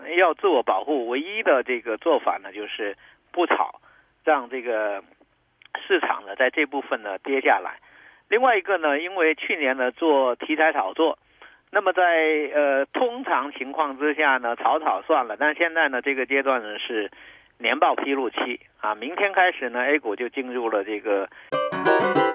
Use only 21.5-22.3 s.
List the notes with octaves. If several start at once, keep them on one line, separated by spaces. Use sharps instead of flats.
C5 D5
F#2 B2 F#3
E4 F#4 G4 A#4 C#5 D#5
G3 A3 A#3 F#4 B4 C5
E4 G4 A4 B4 C5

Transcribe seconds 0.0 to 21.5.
要自我保护，唯一的这个做法呢，就是不炒，让这个市场呢在这部分呢跌下来。另外一个呢，因为去年呢做题材炒作。那么在呃通常情况之下呢，炒炒算了。但现在呢，这个阶段呢是 年报披露期啊，明天开始呢，A 股就进入了这个